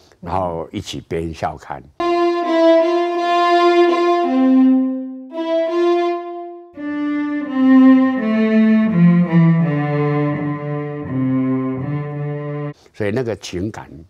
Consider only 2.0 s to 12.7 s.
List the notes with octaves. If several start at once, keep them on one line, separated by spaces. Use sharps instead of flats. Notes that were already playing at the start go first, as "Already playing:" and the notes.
Already playing: F4
E4
F4
F4
F4
C4
E4
F4
D4
C4
A3
F3
E3
D3
D3
C3
D3
D3